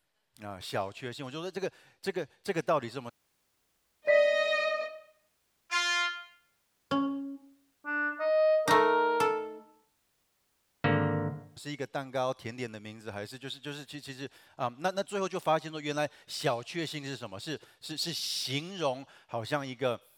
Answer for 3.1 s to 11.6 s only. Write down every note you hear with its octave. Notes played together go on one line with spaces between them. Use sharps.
D5 D#5 B6
F4
C#4
D4
D#5
A3 D#4 A#4
A4
G#1 D3 A#3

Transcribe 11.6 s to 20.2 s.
是一个蛋糕甜点的名字，还是就是就是其其实啊、那那最后就发现说原来小确幸是什么？是是是形容好像一个